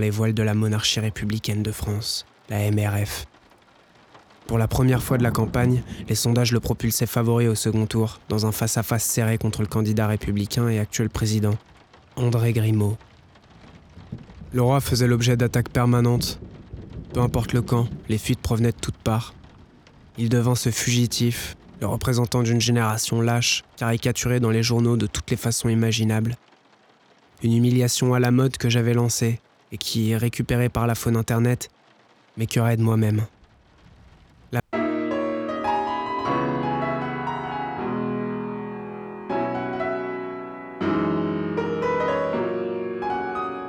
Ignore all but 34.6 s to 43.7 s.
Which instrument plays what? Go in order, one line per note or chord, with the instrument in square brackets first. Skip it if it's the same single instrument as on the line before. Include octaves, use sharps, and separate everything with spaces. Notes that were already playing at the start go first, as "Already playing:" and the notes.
[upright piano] A#2 A#3 D#4 E5
C#5
D#5
G#5
A#5
B5
B5
B5
C#2 C#3 E3 B3 C#6
G#5
E5
F#5
A#5
F#5
G#5
E2 B2 G#3
B2 F#3 C#4 E4 G#5
F#5
F#5
E5
F#2 E3 G#3 D#4
A#4
B4
D#5
C#5
A#2 F#3 A#3
G#5
F#5
D#6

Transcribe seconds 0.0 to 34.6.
les voiles de la monarchie républicaine de France, la MRF. Pour la première fois de la campagne, les sondages le propulsaient favori au second tour, dans un face-à-face serré contre le candidat républicain et actuel président, André Grimaud. Le roi faisait l'objet d'attaques permanentes. Peu importe le camp, les fuites provenaient de toutes parts. Il devint ce fugitif, le représentant d'une génération lâche, caricaturée dans les journaux de toutes les façons imaginables. Une humiliation à la mode que j'avais lancée et qui, récupérée par la faune internet, m'écœurait de moi-même. La